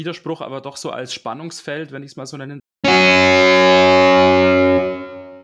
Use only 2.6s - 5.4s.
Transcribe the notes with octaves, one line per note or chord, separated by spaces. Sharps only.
C#4 F#4